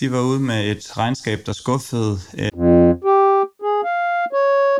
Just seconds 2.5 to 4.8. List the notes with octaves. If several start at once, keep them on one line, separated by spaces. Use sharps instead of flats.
F2
G4
G#4
F5
C#5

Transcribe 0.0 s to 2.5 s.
De var ude med et regnskab, der skuffede